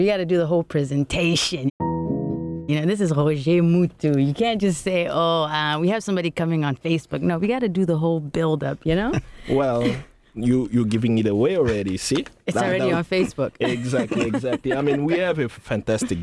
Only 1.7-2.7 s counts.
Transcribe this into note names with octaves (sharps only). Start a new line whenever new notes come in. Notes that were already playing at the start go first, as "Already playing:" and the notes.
E2 A#5
C#3 E3 G#3
E2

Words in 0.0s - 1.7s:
got to do the whole presentation.